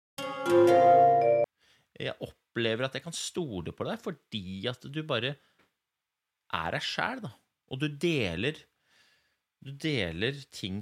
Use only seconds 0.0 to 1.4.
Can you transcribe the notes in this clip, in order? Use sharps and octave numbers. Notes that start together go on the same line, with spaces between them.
C#4 G#4
A2 C4 F4 B5
C#3 F4 A#4 F5
D5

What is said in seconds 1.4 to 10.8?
Jeg opplever at jeg kan stole på deg fordi at du bare er deg sjæl, da. Og du deler du deler ting